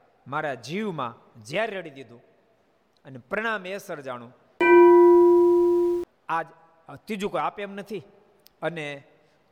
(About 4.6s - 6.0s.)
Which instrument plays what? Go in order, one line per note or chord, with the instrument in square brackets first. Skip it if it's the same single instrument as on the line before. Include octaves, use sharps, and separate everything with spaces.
[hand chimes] F4